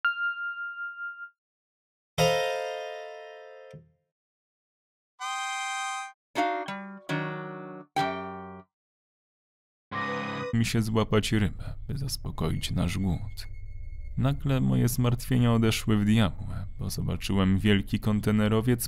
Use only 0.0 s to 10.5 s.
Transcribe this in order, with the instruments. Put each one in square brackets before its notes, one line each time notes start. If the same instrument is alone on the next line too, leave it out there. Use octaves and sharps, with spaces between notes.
[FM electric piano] F6
[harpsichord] A4 C5 D#5 F5 A#5 B5
[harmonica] G5 C6 D#6
[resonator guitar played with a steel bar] D4 D#4 F#4 E5 F5
G3
D#3 F#3 D4
F#2 E3 G4 G5
[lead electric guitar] C#2 G#2 [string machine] B4 D#6 [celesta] C6 D6 A#6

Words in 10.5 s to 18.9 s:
mi się złapać rybę, by zaspokoić nasz głód. Nagle moje zmartwienia odeszły w diabły, bo zobaczyłem wielki kontenerowiec